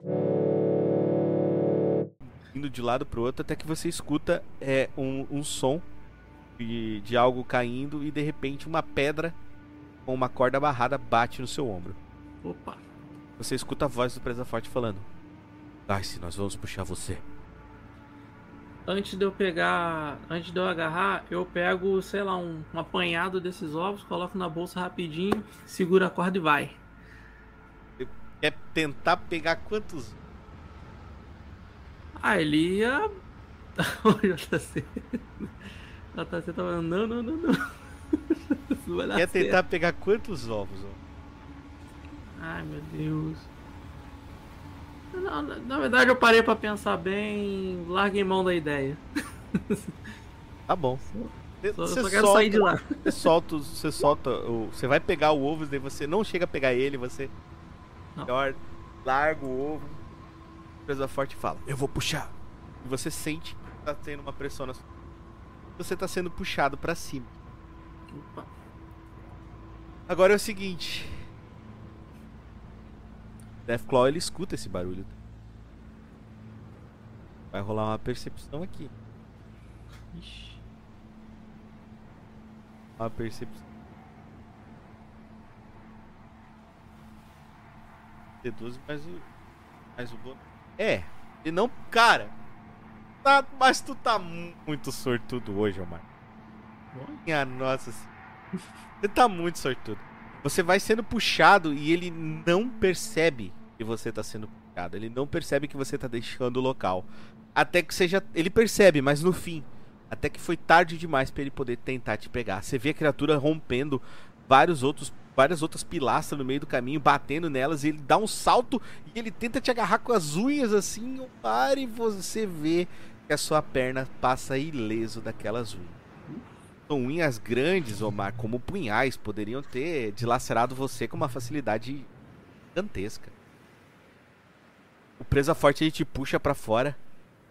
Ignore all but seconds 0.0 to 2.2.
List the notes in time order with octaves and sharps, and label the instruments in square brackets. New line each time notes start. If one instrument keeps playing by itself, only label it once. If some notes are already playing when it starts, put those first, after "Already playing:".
[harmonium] A2 D3 E3 F#3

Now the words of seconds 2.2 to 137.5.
indo de um lado pro outro, até que você escuta é, um, um som de, de algo caindo e de repente uma pedra com uma corda amarrada bate no seu ombro. Opa. Você escuta a voz do Presa Forte falando: Darcy, nós vamos puxar você. Antes de eu pegar. Antes de eu agarrar, eu pego, sei lá, um, um apanhado desses ovos, coloco na bolsa rapidinho, segura a corda e vai. Quer tentar pegar quantos? Ah, ele ia. O JC. O JC tava falando, não, não, não, não. Isso vai dar Quer certo. tentar pegar quantos ovos? ó? Ai, meu Deus. Na, na- na verdade, eu parei pra pensar bem, larguei mão da ideia. Tá bom. Só, Você só quero solta- sair de lá. Você solta, os- você solta, você vai pegar o ovo, daí você não chega a pegar ele, você Não. melhor larga o ovo. Presa forte fala: "Eu vou puxar". E você sente que tá tendo uma pressão na sua... Você tá sendo puxado pra cima. Opa. Agora é o seguinte, Deathclaw ele escuta esse barulho. Vai rolar uma percepção aqui. Ixi. Uma percepção. D12 mais o. Mais o bônus. É. E não. Cara. Tá, mas tu tá mu- muito sortudo hoje, Omar. Minha nossa senhora. Você tá muito sortudo. Você vai sendo puxado e ele não percebe que você tá sendo puxado. Ele não percebe que você tá deixando o local. Até que seja. Ele percebe, mas no fim. Até que foi tarde demais pra ele poder tentar te pegar. Você vê a criatura rompendo vários outros, várias outras pilastras no meio do caminho, batendo nelas, e ele dá um salto e ele tenta te agarrar com as unhas assim, Omar, e você vê que a sua perna passa ileso daquelas unhas. Unhas grandes, Omar, como punhais, poderiam ter dilacerado você com uma facilidade gigantesca. O presa forte ele te puxa pra fora